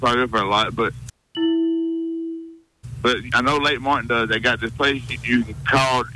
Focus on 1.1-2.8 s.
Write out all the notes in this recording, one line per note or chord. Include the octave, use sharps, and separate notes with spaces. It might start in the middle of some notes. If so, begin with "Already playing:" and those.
E4 F#7